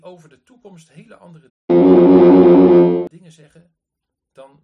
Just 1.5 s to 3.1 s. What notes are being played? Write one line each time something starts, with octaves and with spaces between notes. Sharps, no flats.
F2
F#2
F2
F#2
F2
F#2
F2
F#2
F2